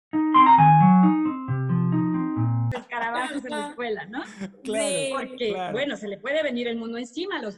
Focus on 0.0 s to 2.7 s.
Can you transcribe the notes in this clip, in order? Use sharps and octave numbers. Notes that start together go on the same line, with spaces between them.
D#4
C4 C6
A#5
D#3 G#5
F#3
D#4
C4
C3
F3
D#4
C4
A#2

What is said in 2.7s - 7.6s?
escarabajos en la escuela, ¿no? Claro, Porque, bueno, se le puede venir el mundo encima, los